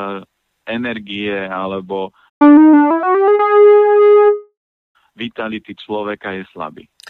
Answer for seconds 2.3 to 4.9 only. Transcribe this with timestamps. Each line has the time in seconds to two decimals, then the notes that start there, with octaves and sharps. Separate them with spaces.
2.41 D4
2.57 D#4
2.73 D4
2.90 E4
3.03 F#4
3.15 G4
3.28 G#4
3.39 G#4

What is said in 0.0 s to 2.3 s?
energie alebo